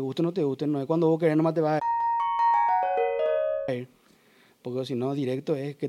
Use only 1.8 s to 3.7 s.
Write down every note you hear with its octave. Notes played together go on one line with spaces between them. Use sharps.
A#5
A#5
C#6
A#5
G#5
F#5
C#5
A#4
D#5
C#5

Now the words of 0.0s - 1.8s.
guste o no te guste, no es cuando vos querés nomás te vas